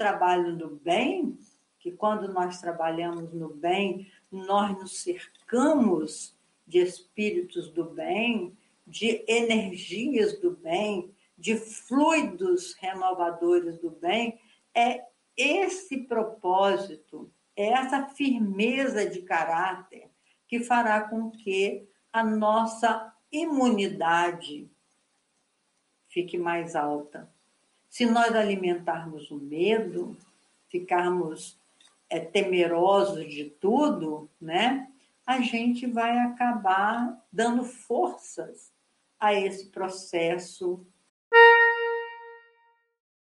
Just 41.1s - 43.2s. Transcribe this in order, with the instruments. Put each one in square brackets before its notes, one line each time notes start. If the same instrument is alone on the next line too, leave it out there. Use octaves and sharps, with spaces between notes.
[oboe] A#4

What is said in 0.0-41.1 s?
trabalho no bem, que quando nós trabalhamos no bem, nós nos cercamos de espíritos do bem, de energias do bem, de fluidos renovadores do bem, é esse propósito, é essa firmeza de caráter que fará com que a nossa imunidade fique mais alta. Se nós alimentarmos o medo, ficarmos é, temerosos de tudo, né? A gente vai acabar dando forças a esse processo